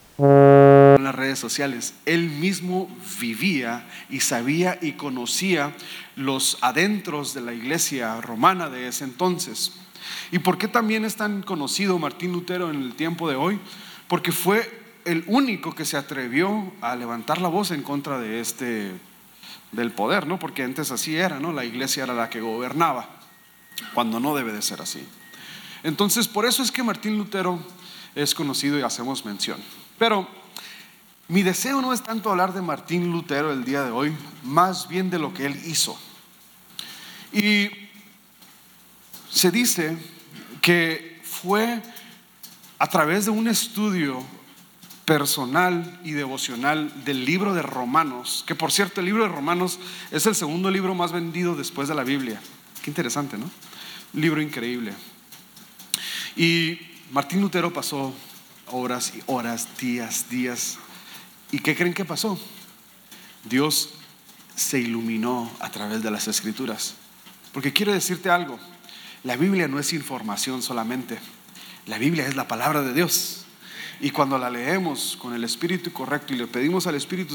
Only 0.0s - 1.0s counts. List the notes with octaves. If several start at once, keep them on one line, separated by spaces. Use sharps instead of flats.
C#3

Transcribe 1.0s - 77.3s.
en las redes sociales. Él mismo vivía y sabía y conocía los adentros de la iglesia romana de ese entonces. ¿Y por qué también es tan conocido Martín Lutero en el tiempo de hoy? Porque fue el único que se atrevió a levantar la voz en contra de este del poder, ¿no? Porque antes así era, ¿no? La iglesia era la que gobernaba, cuando no debe de ser así. Entonces, por eso es que Martín Lutero es conocido y hacemos mención. Pero mi deseo no es tanto hablar de Martín Lutero el día de hoy, más bien de lo que él hizo. Y se dice que fue a través de un estudio personal y devocional del libro de Romanos, que por cierto el libro de Romanos es el segundo libro más vendido después de la Biblia. Qué interesante, ¿no? Un libro increíble. Y Martín Lutero pasó horas y horas, días, días. ¿Y qué creen que pasó? Dios se iluminó a través de las escrituras. Porque quiero decirte algo, la Biblia no es información solamente, la Biblia es la palabra de Dios. Y cuando la leemos con el espíritu correcto y le pedimos al Espíritu